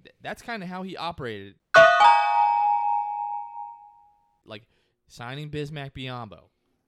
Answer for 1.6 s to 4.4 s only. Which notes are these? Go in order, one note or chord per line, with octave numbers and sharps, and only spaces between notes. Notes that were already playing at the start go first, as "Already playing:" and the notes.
E5 F5 C#6 D#6 F#6
G#5 A#5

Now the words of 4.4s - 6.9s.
Like signing Bismack Biyombo,